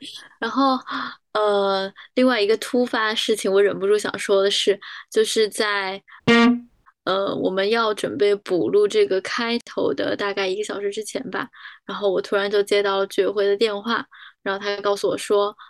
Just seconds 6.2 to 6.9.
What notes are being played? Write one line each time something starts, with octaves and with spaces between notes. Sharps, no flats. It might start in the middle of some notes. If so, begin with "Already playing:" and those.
A#3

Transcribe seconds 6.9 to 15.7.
呃我们要准备补录这个开头的大概一个小时之前吧，然后我突然就接到了居委会的电话，然后他告诉我说，